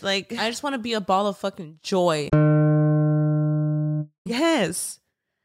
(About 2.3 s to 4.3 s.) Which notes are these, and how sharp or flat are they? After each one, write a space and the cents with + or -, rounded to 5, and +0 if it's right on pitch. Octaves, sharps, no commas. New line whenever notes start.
D#3 -45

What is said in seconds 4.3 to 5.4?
yes,